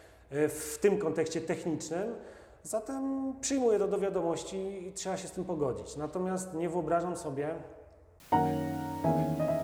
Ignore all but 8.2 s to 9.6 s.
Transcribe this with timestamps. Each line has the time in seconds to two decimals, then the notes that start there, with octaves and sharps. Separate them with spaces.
8.32 F#2 D#3 A#3 C#4 F#5 A#5
9.04 E2 D#3 A#3 C#4 E5 G#5
9.40 D#5
9.48 E5